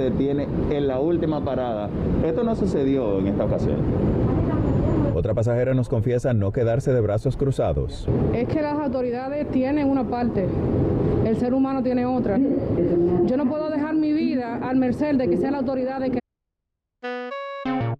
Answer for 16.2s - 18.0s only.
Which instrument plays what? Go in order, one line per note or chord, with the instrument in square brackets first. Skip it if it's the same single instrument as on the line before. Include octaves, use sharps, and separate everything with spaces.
[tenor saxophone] B3
C#5
[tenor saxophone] C#3 [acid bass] C4
[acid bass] A#2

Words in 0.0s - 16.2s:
detiene en la última parada. Esto no sucedió en esta ocasión. Otra pasajera nos confiesa no quedarse de brazos cruzados. Es que las autoridades tienen una parte el ser humano tiene otra. Yo no puedo dejar mi vida al merced de que sea la autoridad de que